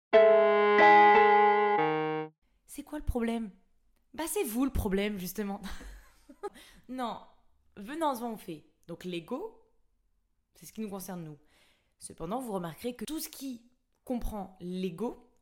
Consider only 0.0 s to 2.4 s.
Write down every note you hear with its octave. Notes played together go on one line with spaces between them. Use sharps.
G#3 A4 E5
E4 D#5 G#5 B6
A4 A5
D#3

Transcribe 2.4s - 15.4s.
C'est quoi le problème? Bah, c'est vous le problème, justement. non, venons-en au fait. Donc, l'ego, c'est ce qui nous concerne nous. Cependant, vous remarquerez que tout ce qui comprend l'ego,